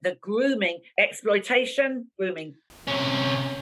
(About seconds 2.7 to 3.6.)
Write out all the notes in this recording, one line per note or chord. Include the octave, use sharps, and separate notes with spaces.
C3 C#4